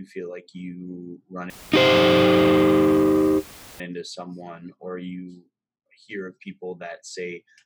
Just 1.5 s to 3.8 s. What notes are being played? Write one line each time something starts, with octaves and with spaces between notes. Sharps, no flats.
D#4 G4 C5